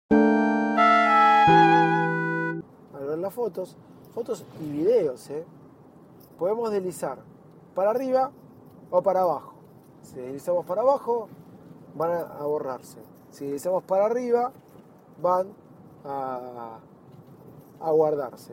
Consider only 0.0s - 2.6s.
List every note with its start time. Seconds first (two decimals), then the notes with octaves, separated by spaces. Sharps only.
0.11 A3 A#3 D4 G5
0.77 A4 E5 F5
1.07 G#5
1.47 E3 G4 B4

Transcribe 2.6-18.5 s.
al ver las fotos, fotos y videos, ¿eh? Podemos deslizar para arriba o para abajo. Si deslizamos para abajo, van a, borrarse. Si deslizamos para arriba, van a guardarse.